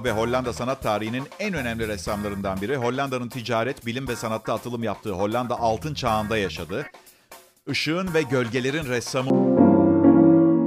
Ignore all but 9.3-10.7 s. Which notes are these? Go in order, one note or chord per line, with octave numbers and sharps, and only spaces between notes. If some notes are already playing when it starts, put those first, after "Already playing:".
Already playing: C3 G3 C4 F4
G2 E3 A#3 C#4
E3 A#3 C#4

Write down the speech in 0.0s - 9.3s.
ve Hollanda sanat tarihinin en önemli ressamlarından biri. Hollanda'nın ticaret, bilim ve sanatta atılım yaptığı Hollanda altın çağında yaşadı. Işığın ve gölgelerin ressamı